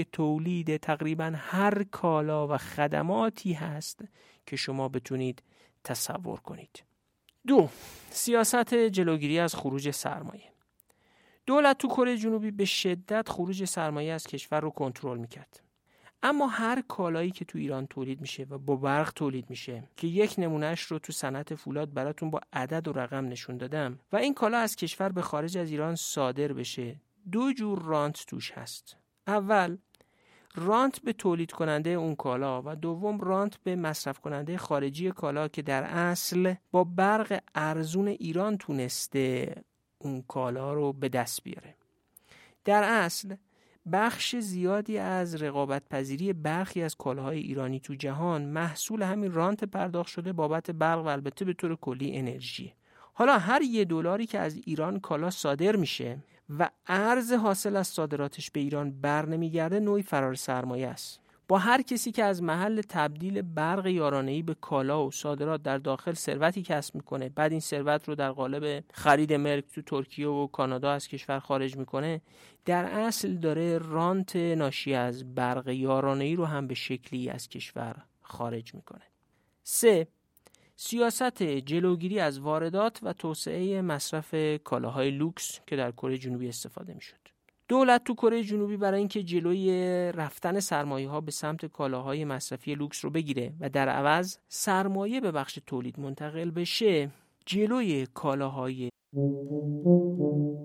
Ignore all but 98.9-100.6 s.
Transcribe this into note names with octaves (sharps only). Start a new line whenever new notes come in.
C#3
D3
F3
D3